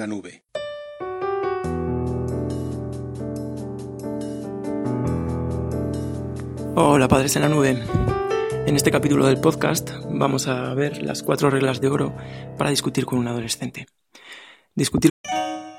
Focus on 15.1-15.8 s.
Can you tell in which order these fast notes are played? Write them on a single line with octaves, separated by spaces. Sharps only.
D5 F#5 D#4 C#5